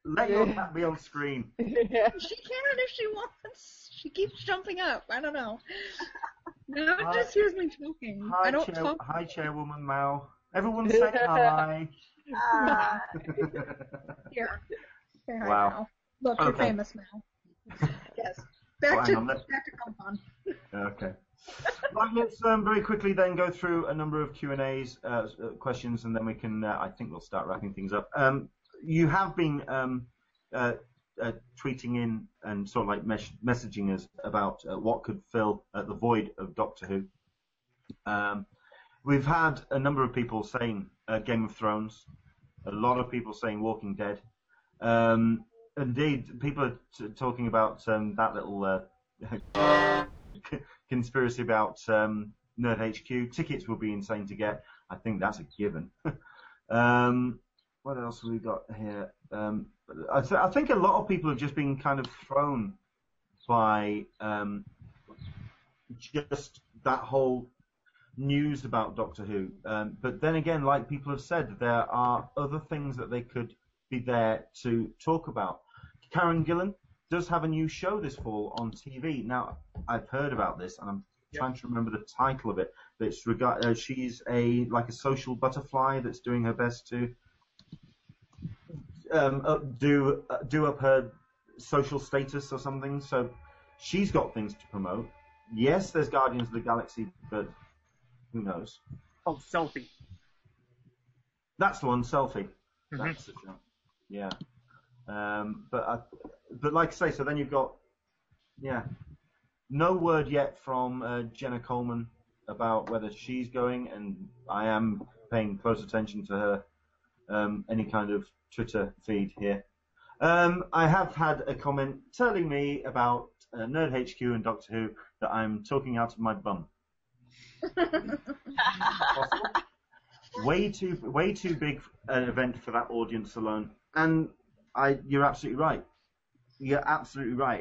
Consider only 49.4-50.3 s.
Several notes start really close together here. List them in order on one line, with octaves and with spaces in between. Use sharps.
G2 D3 F3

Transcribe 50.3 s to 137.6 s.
conspiracy about um, Nerd HQ. Tickets would be insane to get. I think that's a given. what else have we got here? Um, I, th- I think a lot of people have just been kind of thrown by um, just that whole news about Doctor Who. Um, but then again, like people have said, there are other things that they could be there to talk about. Karen Gillan does have a new show this fall on TV. Now, I've heard about this, and I'm trying to remember the title of it. But it's regard. Uh, she's a like a social butterfly that's doing her best to um, uh, do uh, do up her social status or something. So she's got things to promote. Yes, there's Guardians of the Galaxy, but who knows? Oh, Selfie. That's the one, selfie. Mhm. That's the show. Yeah. Um, but I, but like I say, so then you've got, yeah, no word yet from uh, Jenna Coleman about whether she's going, and I am paying close attention to her um, any kind of Twitter feed here. Um, I have had a comment telling me about uh, Nerd HQ and Doctor Who that I'm talking out of my bum. Way too way too big an event for that audience alone. And I, you're absolutely right. You're absolutely right.